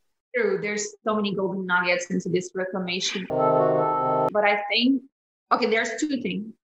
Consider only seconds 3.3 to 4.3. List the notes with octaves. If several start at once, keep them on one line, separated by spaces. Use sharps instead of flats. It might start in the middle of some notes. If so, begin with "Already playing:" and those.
Already playing: C3 D#3
A4
A4
F#4
A4
C3 D#3